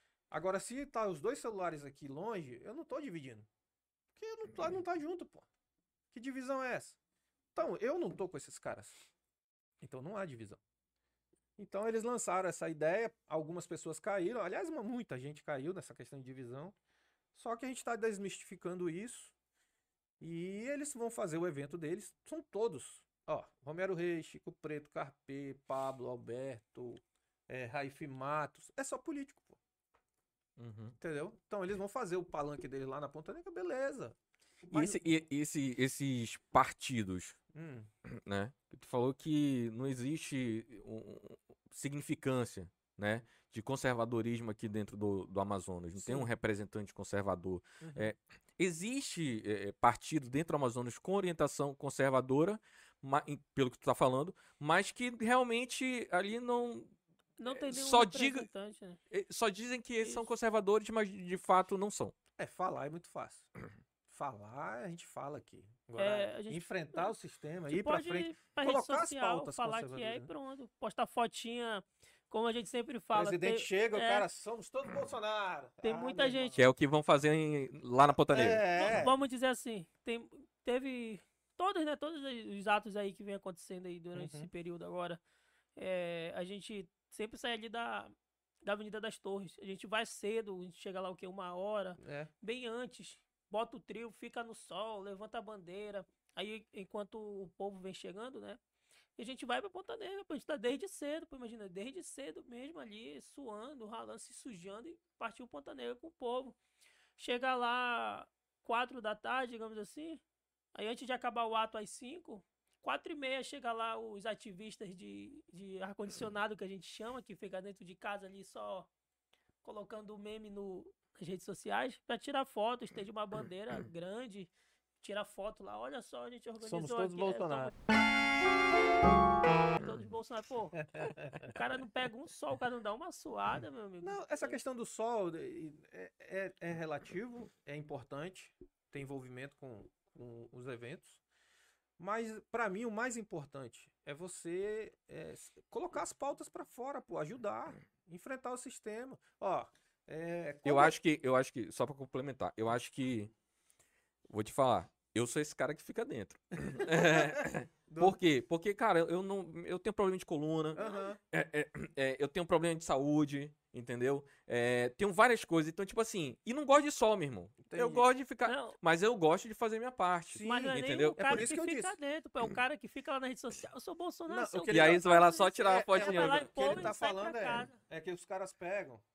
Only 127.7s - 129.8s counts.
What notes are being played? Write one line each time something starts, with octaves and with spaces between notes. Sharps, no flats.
A3 C#4 F5 A5 F#6
F#4 G4
F4 A4 C5
C#2 F#3 G#3 G4 G#4 C#6
E3 A#4 B4